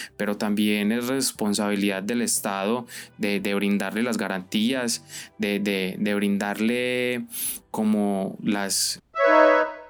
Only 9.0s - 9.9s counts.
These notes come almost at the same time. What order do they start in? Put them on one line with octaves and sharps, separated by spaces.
E5 C#5 B4 D#4